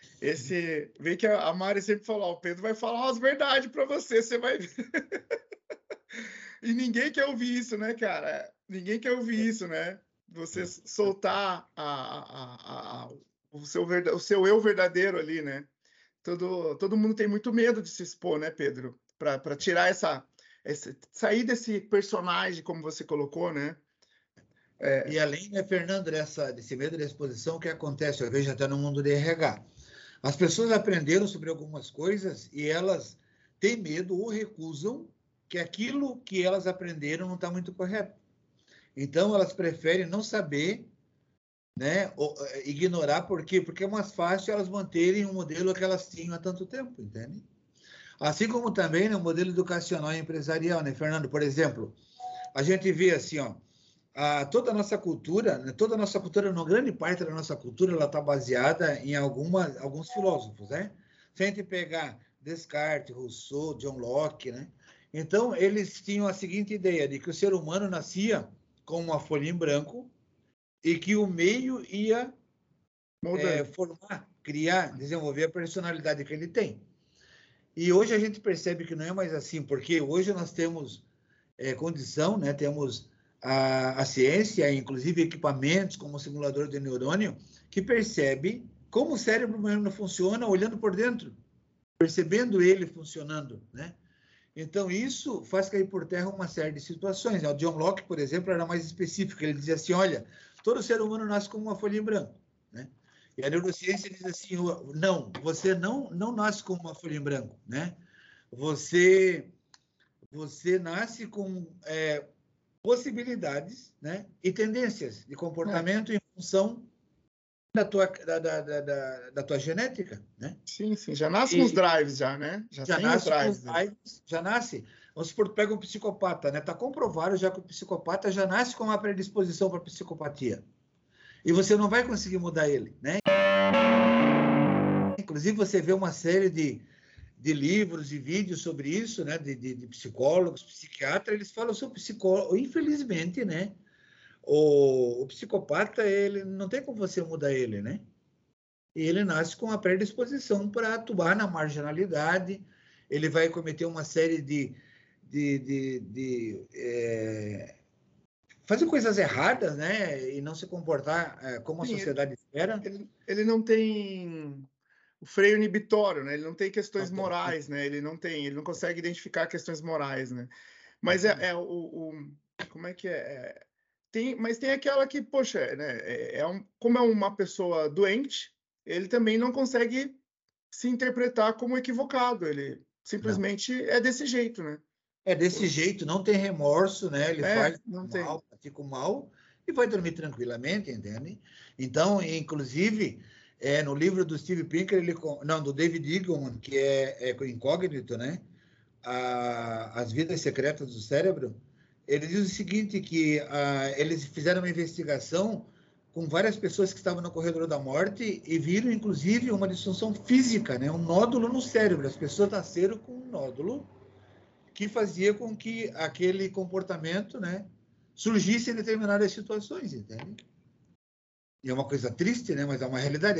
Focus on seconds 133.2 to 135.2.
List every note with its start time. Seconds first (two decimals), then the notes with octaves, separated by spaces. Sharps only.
133.27 G2 D5
133.73 A#3 C#5
134.20 D3
134.65 G2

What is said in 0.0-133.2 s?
esse, vê que a Mari sempre falou, o Pedro vai falar umas verdades para você, você vai e ninguém quer ouvir isso, né, cara? Ninguém quer ouvir isso, né? Você soltar a, a, a, o, seu, o seu eu verdadeiro ali, né? Todo, todo mundo tem muito medo de se expor, né, Pedro? Para tirar essa, essa. sair desse personagem, como você colocou, né? É... E além, né, Fernando, dessa, desse medo da exposição, o que acontece? Eu vejo até no mundo de RH. As pessoas aprenderam sobre algumas coisas e elas têm medo ou recusam que aquilo que elas aprenderam não está muito correto. Então, elas preferem não saber, né, ou, eh, ignorar, por quê? Porque é mais fácil elas manterem o modelo que elas tinham há tanto tempo, entende? Assim como também no né, modelo educacional e empresarial, né, Fernando? Por exemplo, a gente vê assim, ó, a, toda a nossa cultura, né, toda a nossa cultura, uma grande parte da nossa cultura, ela está baseada em alguma, alguns filósofos, né? Se a gente pegar Descartes, Rousseau, John Locke, né? Então, eles tinham a seguinte ideia de que o ser humano nascia com uma folha em branco e que o meio ia é, formar, criar, desenvolver a personalidade que ele tem. E hoje a gente percebe que não é mais assim, porque hoje nós temos é, condição, né? temos a, a ciência, inclusive equipamentos como o simulador de neurônio, que percebe como o cérebro humano funciona olhando por dentro, percebendo ele funcionando, né? Então, isso faz cair por terra uma série de situações. O John Locke, por exemplo, era mais específico. Ele dizia assim, olha, todo ser humano nasce com uma folha em branco, né? E a neurociência diz assim, não, você não, não nasce com uma folha em branco, né? Você, você nasce com é, possibilidades né, e tendências de comportamento é. em função da tua, da, da, da, da, tua genética, né? Sim, sim, já nasce e, com os drives já, né? Já, já nasce os drives, os drives, já nasce. Vamos supor, pega um psicopata, né? Tá comprovado já que o psicopata já nasce com uma predisposição para psicopatia. E você não vai conseguir mudar ele, né?